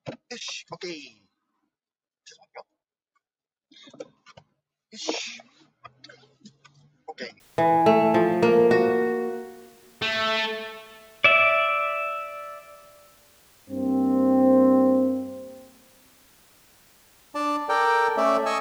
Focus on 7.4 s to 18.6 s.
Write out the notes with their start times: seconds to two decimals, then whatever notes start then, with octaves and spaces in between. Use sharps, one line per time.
7.58 E3
7.86 A3
8.14 F3
8.43 A#3
8.71 F#4
10.02 A3
11.24 D5 E5
13.70 G2 A#3 C4
17.35 D4 D5 A5
17.69 A4 A#4 D5 G5
18.17 A3 C#4 D5 E5
18.46 D#5 G#5 C#6 E6